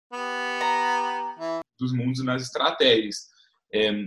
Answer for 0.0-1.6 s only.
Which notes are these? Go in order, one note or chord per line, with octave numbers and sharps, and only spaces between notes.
B3 G4
A#5
E3 E5